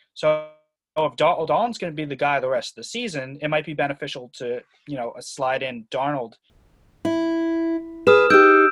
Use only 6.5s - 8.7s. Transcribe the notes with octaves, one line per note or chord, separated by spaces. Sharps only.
E4
G#4 B4 D#6 F6 E7
D#4 G4 E6 G6 D7